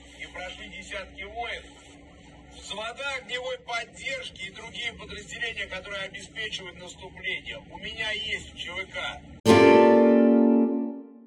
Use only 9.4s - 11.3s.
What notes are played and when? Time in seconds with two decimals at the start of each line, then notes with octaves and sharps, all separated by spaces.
9.46 A#3 C#4 F4 G4 A4 D5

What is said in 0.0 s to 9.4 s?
И прошли десятки войн. Взвода огневой поддержки и другие подразделения, которые обеспечивают наступление. У меня есть в ЧВК